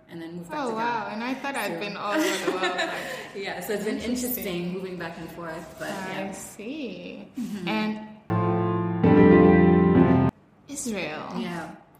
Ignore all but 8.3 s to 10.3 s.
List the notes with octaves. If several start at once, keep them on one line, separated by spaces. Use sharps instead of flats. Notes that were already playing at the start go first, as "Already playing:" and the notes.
Already playing: A2 F3 F4
F2 D3 G3 A4
G4
F4
G4
F2 C3 F3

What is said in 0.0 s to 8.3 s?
and then moved back Oh, to wow. And I thought I'd been all over the world. Like, Yeah, so it's been Interesting. moving back and forth, but I yeah. see. And